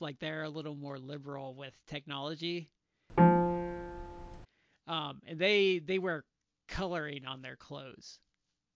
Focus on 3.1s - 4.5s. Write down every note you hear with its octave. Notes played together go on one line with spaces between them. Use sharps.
F3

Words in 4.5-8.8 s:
um, and they they wear coloring on their clothes